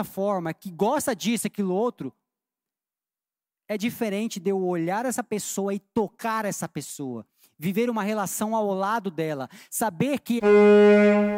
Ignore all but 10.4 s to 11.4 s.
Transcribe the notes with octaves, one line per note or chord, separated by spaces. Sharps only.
G#3